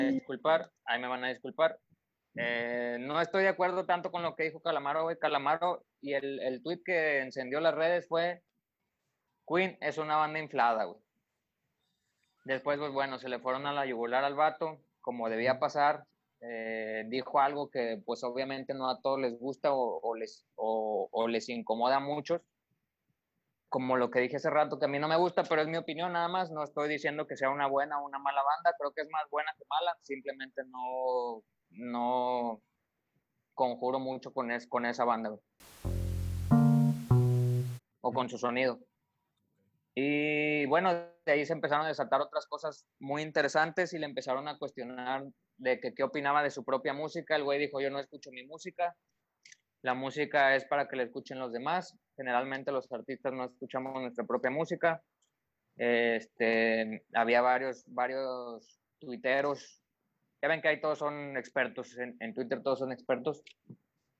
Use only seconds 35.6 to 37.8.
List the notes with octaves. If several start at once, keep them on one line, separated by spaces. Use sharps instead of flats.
F1
D3 A#3
B2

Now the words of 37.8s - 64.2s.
o con su sonido. Y bueno, de ahí se empezaron a desatar otras cosas muy interesantes y le empezaron a cuestionar de que qué opinaba de su propia música. El güey dijo, yo no escucho mi música, la música es para que la escuchen los demás. Generalmente los artistas no escuchamos nuestra propia música. Este, había varios, varios tuiteros. Ya ven que ahí todos son expertos, en, en Twitter todos son expertos.